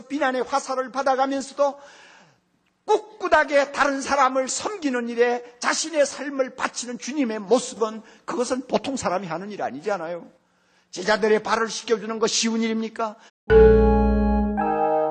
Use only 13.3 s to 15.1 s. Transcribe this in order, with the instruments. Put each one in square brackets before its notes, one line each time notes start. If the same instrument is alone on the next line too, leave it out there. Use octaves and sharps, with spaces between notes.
[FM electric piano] A#1 [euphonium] G#3 [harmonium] C#4 G#5 [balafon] A4
[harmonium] D#3 D#4 [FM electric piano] G5 G#5 E6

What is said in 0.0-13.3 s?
비난의 화살을 받아가면서도 꿋꿋하게 다른 사람을 섬기는 일에 자신의 삶을 바치는 주님의 모습은 그것은 보통 사람이 하는 일 아니잖아요. 제자들의 발을 씻겨주는 것 쉬운 일입니까?